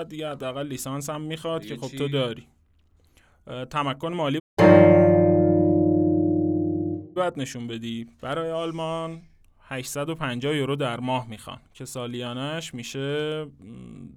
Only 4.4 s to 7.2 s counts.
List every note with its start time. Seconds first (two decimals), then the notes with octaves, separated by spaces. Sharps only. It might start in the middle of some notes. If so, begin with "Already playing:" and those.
4.58 G2 D#3 F3 F#3